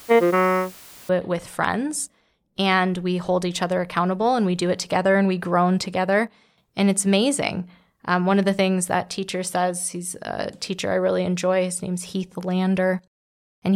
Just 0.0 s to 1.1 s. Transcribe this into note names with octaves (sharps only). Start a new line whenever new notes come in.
A#3
F3
F#3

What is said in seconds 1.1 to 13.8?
it with friends and we hold each other accountable and we do it together and we groan together. And it's amazing. Um, one of the things that teacher says, he's a teacher I really enjoy. His name's Heath Lander. And